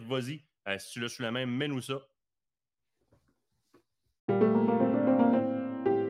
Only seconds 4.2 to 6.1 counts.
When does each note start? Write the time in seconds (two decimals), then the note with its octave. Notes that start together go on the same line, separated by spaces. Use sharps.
4.28 A#2 G3
4.41 A3
4.55 A#3
4.68 A#3
4.80 A#2 C4
4.93 D4
5.07 C4
5.19 A#3
5.33 A2 C4
5.86 A2 G4